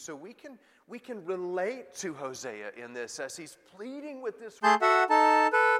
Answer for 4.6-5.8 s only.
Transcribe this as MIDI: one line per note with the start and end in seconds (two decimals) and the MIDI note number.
4.63 4.75 57
4.63 4.75 68
4.63 4.75 81
4.63 4.75 84
4.63 4.75 91
4.82 5.04 66
4.82 5.04 69
4.82 5.04 76
4.82 5.04 78
5.10 5.47 63
5.10 5.47 69
5.10 5.47 81
5.53 5.76 69
5.53 5.76 71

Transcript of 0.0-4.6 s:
So we can, we can relate to Hosea in this as he's pleading with this